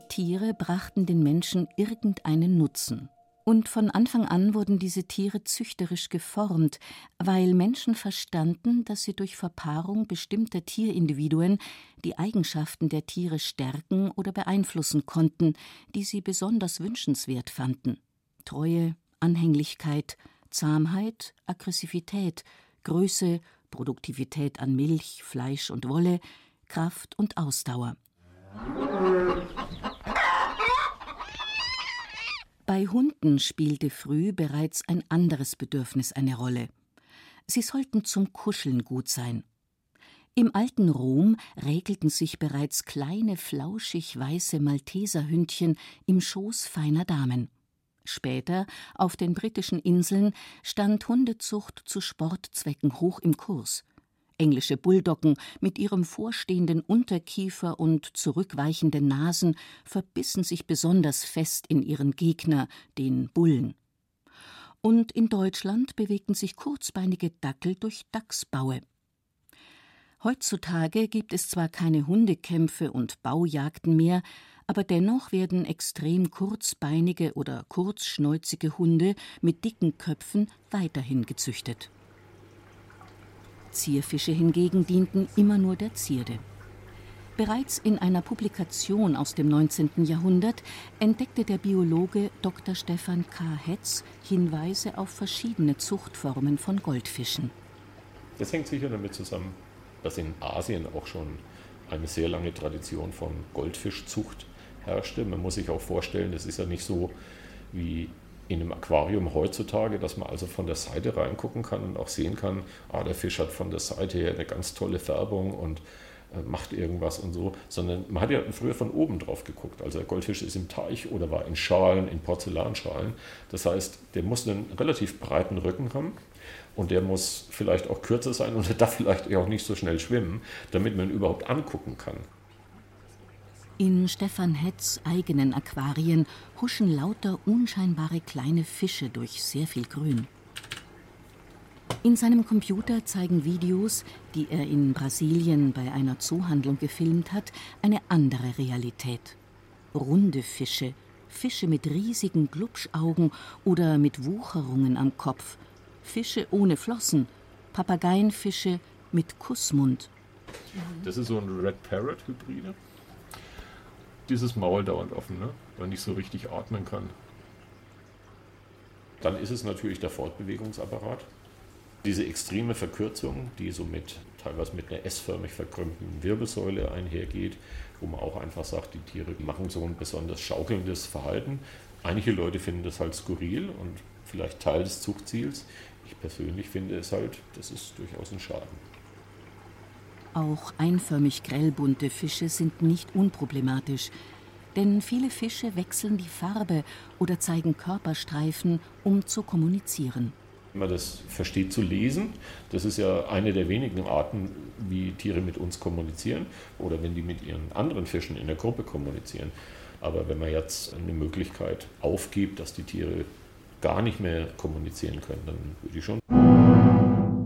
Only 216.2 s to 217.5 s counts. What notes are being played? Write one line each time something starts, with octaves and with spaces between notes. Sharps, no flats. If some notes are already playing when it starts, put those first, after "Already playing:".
G#1 A#2 E3 F3 G3 B3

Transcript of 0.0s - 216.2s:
Tiere brachten den Menschen irgendeinen Nutzen. Und von Anfang an wurden diese Tiere züchterisch geformt, weil Menschen verstanden, dass sie durch Verpaarung bestimmter Tierindividuen die Eigenschaften der Tiere stärken oder beeinflussen konnten, die sie besonders wünschenswert fanden. Treue, Anhänglichkeit, Zahmheit, Aggressivität, Größe, Produktivität an Milch, Fleisch und Wolle, Kraft und Ausdauer. Bei Hunden spielte früh bereits ein anderes Bedürfnis eine Rolle. Sie sollten zum Kuscheln gut sein. Im alten Rom räkelten sich bereits kleine flauschig weiße Malteserhündchen im Schoß feiner Damen. Später, auf den britischen Inseln, stand Hundezucht zu Sportzwecken hoch im Kurs. Englische Bulldoggen mit ihrem vorstehenden Unterkiefer und zurückweichenden Nasen verbissen sich besonders fest in ihren Gegner, den Bullen. Und in Deutschland bewegten sich kurzbeinige Dackel durch Dachsbaue. Heutzutage gibt es zwar keine Hundekämpfe und Baujagden mehr, aber dennoch werden extrem kurzbeinige oder kurzschnäuzige Hunde mit dicken Köpfen weiterhin gezüchtet. Zierfische hingegen dienten immer nur der Zierde. Bereits in einer Publikation aus dem 19. Jahrhundert entdeckte der Biologe Dr. Stefan K. Hetz Hinweise auf verschiedene Zuchtformen von Goldfischen. Das hängt sicher damit zusammen, dass in Asien auch schon eine sehr lange Tradition von Goldfischzucht herrschte. Man muss sich auch vorstellen, es ist ja nicht so wie in einem Aquarium heutzutage, dass man also von der Seite reingucken kann und auch sehen kann, ah, der Fisch hat von der Seite her eine ganz tolle Färbung und macht irgendwas und so, sondern man hat ja früher von oben drauf geguckt. Also der Goldfisch ist im Teich oder war in Schalen, in Porzellanschalen. Das heißt, der muss einen relativ breiten Rücken haben und der muss vielleicht auch kürzer sein und der darf vielleicht auch nicht so schnell schwimmen, damit man ihn überhaupt angucken kann. In Stefan Hetz eigenen Aquarien huschen lauter unscheinbare kleine Fische durch sehr viel Grün. In seinem Computer zeigen Videos, die er in Brasilien bei einer Zoohandlung gefilmt hat, eine andere Realität. Runde Fische, Fische mit riesigen Glubschaugen oder mit Wucherungen am Kopf, Fische ohne Flossen, Papageienfische mit Kussmund. Das ist so ein Red Parrot Hybride dieses Maul dauernd offen, ne? weil nicht so richtig atmen kann. Dann ist es natürlich der Fortbewegungsapparat. Diese extreme Verkürzung, die so mit teilweise mit einer S-förmig verkrümmten Wirbelsäule einhergeht, wo man auch einfach sagt, die Tiere machen so ein besonders schaukelndes Verhalten. Einige Leute finden das halt skurril und vielleicht Teil des Zuchtziels. Ich persönlich finde es halt, das ist durchaus ein Schaden. Auch einförmig grellbunte Fische sind nicht unproblematisch, denn viele Fische wechseln die Farbe oder zeigen Körperstreifen, um zu kommunizieren. Wenn man das versteht zu lesen, das ist ja eine der wenigen Arten, wie Tiere mit uns kommunizieren oder wenn die mit ihren anderen Fischen in der Gruppe kommunizieren. Aber wenn man jetzt eine Möglichkeit aufgibt, dass die Tiere gar nicht mehr kommunizieren können, dann würde ich schon